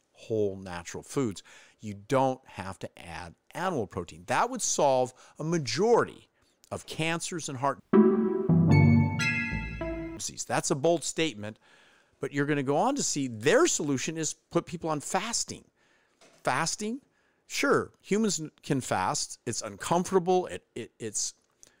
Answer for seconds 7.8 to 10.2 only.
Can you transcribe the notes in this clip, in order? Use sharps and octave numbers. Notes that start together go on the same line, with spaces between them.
G#3 A3 E4 F#4 G4
G2 B2 E3
G2 A#2 D3 A#3 A5 C#7
F6 G#6 B6 C7 D#7 E7
A1
E4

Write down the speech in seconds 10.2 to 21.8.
disease. That's a bold statement, but you're going to go on to see their solution is put people on fasting. Fasting, sure, humans can fast. It's uncomfortable. It, it it's